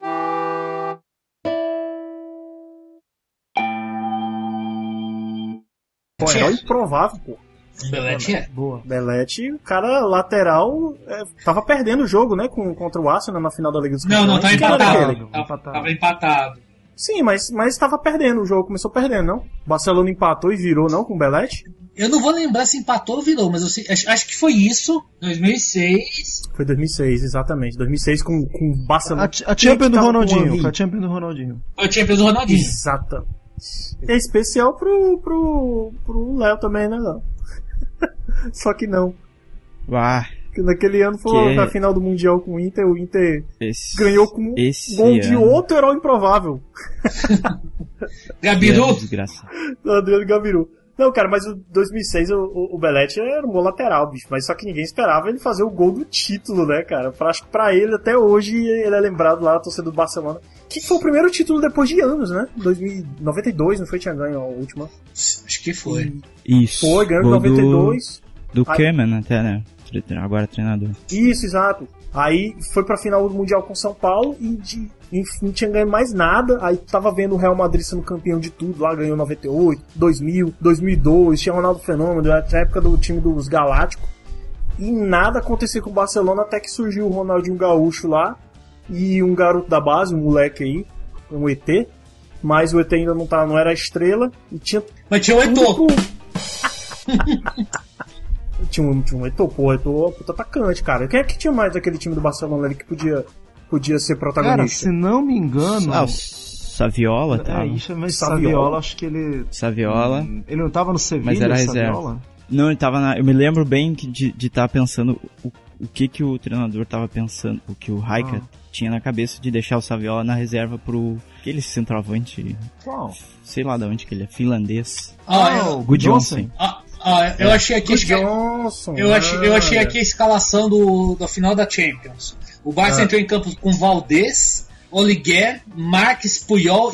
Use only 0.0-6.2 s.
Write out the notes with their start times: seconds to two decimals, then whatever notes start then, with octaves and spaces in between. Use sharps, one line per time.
0.02 E3 G4
1.45 E4 D5 E5
3.57 A2 G5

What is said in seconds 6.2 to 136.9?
Com herói improvável, pô. Belete é. Boa. Belete, o cara lateral, é, tava perdendo o jogo, né, com, contra o Arsenal na final da Liga dos Não, não, tá Campeões. Empatado. Tava, Empatado. tava empatado. Sim, mas, mas tava perdendo, o jogo começou perdendo, não? Barcelona empatou e virou, não, com o Belete? Eu não vou lembrar se empatou ou virou, mas eu sei- acho, acho que foi isso. 2006. Foi 2006, exatamente. 2006 com, com o A, Barcelona. a Champions do Ronaldinho. Foi a Champions do Ronaldinho. Foi o Champions do Ronaldinho. Exata. É especial pro, pro, pro Léo também, né, Léo? Só que não. Ah, Porque naquele ano foi Que- na final do Mundial com o Inter, o Inter esse. ganhou com Esse gol de ano. outro herói improvável. Gabiru. É, Adriano Gabiru. Não, cara, mas o 2006 o, o, o Belete era um gol lateral, bicho. Mas só que ninguém esperava ele fazer o gol do título, né, cara? Pra, acho que pra ele, até hoje, ele é lembrado lá, a torcida do Barcelona. Que foi o primeiro título depois de anos, né? 2092, não foi? Tinha ganho a última. Acho que foi. Isso. Foi, ganhou em Gol do- 92. Do, Aí- Kemen até, né? Agora treinador. Isso, exato. Aí foi pra final do Mundial com São Paulo e de, não tinha ganho mais nada. Aí tava vendo o Real Madrid sendo campeão de tudo lá, ganhou 98, 2000, 2002, tinha Ronaldo Fenômeno, era a época do time dos Galácticos. E nada aconteceu com o Barcelona até que surgiu o Ronaldinho Gaúcho lá e um garoto da base, um moleque aí, um ET. Mas o ET ainda não, tá, não era estrela e tinha Mas tinha o Eto'o. tinha um, tinha um Eto'o, pô, Eto'o é puta atacante, cara. Quem é que tinha mais daquele time do Barcelona ali que podia, podia ser Cara, protagonista? se não me engano. Ah, o Saviola é, tava. isso, mas Saviola. Saviola, acho que ele. Saviola. Ele não tava no Sevilha, Mas era Saviola? reserva. Não, ele tava na. Eu me lembro bem que de estar pensando o, o que que o treinador tava pensando, o que o Raika Ah. tinha na cabeça de deixar o Saviola na reserva pro aquele centroavante, Qual? sei lá de onde que ele é, finlandês. Ah, eu, o Good Johnson. Ó, eu achei aqui. Johnson. Eu achei, eu achei ah, aqui a escalação do, da final da Champions. O Barça Ah. entrou em campo com Valdez, Oliguer, Marques Puyol